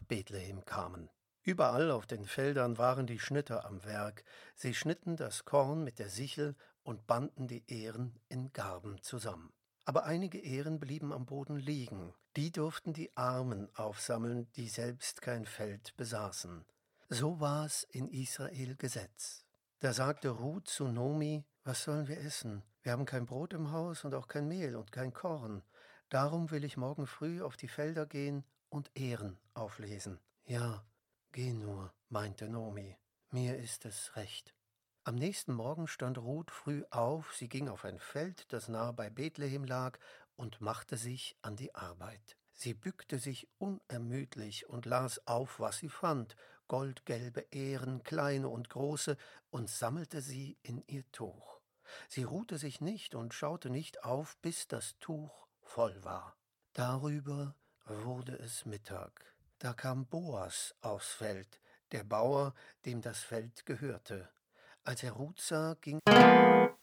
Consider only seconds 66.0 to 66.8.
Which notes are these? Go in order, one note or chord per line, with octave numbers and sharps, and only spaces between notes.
F3 G#3 A#3 B3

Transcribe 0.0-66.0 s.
Bethlehem kamen. Überall auf den Feldern waren die Schnitter am Werk. Sie schnitten das Korn mit der Sichel und banden die Ähren in Garben zusammen. Aber einige Ähren blieben am Boden liegen. Die durften die Armen aufsammeln, die selbst kein Feld besaßen. So war es in Israel Gesetz. Da sagte Ruth zu Nomi, was sollen wir essen? Wir haben kein Brot im Haus und auch kein Mehl und kein Korn. Darum will ich morgen früh auf die Felder gehen und Ehren auflesen. Ja, geh nur, meinte Nomi, mir ist es recht. Am nächsten Morgen stand Ruth früh auf, sie ging auf ein Feld, das nahe bei Bethlehem lag, und machte sich an die Arbeit. Sie bückte sich unermüdlich und las auf, was sie fand, goldgelbe Ähren, kleine und große, und sammelte sie in ihr Tuch. Sie ruhte sich nicht und schaute nicht auf, bis das Tuch voll war. Darüber wurde es Mittag. Da kam Boas aufs Feld, der Bauer, dem das Feld gehörte. Als er Ruth sah, ging